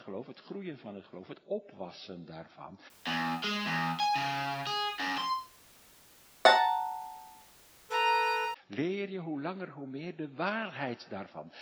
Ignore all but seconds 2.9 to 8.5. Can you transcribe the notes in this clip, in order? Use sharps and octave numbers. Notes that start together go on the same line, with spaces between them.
E2
G#3
E2
G#5
C#3
G#4
F#2
C6
F#5 A5 A#5
A4 B4 A#5